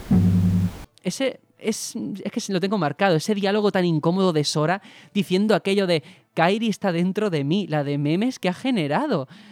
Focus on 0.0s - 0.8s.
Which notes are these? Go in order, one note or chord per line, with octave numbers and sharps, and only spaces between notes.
G2 F3 F#3 A#3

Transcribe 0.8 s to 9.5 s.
ese, es, es que lo tengo marcado, ese diálogo tan incómodo de Sora diciendo aquello de Kairi está dentro de mí, la de memes que ha generado.